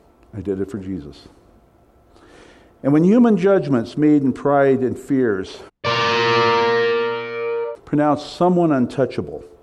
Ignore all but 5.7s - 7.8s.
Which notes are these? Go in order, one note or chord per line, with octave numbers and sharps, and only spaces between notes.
A#4 D5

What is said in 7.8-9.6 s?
pronounce someone untouchable